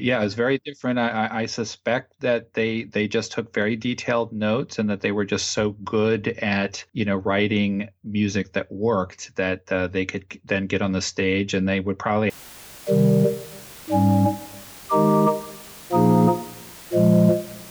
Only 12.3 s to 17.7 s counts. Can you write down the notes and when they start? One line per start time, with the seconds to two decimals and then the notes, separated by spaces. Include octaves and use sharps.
12.89 C3 D#3 G3
13.90 G#2 G3 C#4
14.91 D#3 G#3 D#4 G4
15.92 A#2 F3 A#3 D#4 G#4
16.93 A#2 F3 G#3